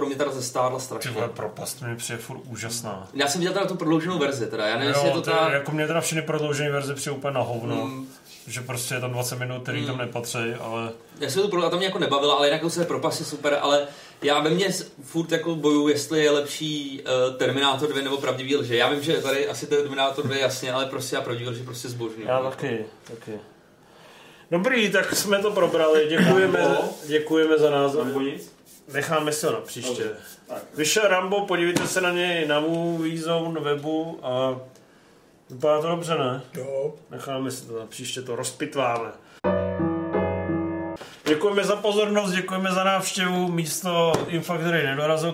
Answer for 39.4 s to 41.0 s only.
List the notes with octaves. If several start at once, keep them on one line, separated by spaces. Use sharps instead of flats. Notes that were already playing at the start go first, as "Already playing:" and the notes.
F#2 B4 D5
E3
F#2 G#4 B4
E3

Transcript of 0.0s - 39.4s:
mě teda zestárla strašně. vole, propast mi přijde furt úžasná. Já jsem viděl teda tu prodlouženou verzi, teda, já nevím, Jo, jestli je to ta... je, jako mě teda všechny prodloužené verze přijde úplně na hovno. Mm. Že prostě je tam 20 minut, který Mm. tam nepatří, ale Já jsem to pro, a to mě jako nebavila, ale jinak se propast je super, ale já ve mně furt jako boju, jestli je lepší uh, Terminátor 2 nebo Pravdivý lže. Já vím, že tady asi Terminátor 2 jasně, ale prostě já Pravdivý lže prostě zbožňuji. já taky, taky. Dobrý, tak jsme to probrali, děkujeme, děkujeme za názor. Rambo nic? Necháme si ho na příště. Vyšel Rambo, podívejte se na něj na Movie Zone webu a vypadá to dobře, ne? Jo. Necháme si to na příště, to rozpitváme.